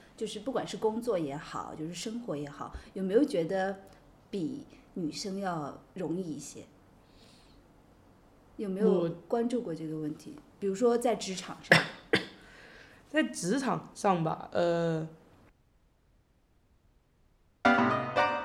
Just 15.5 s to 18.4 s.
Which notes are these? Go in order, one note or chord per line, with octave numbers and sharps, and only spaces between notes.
B3 G4 D5 F5 F#5
A2 C3 B3
D#5
C5 D5 F#5 A#5 D6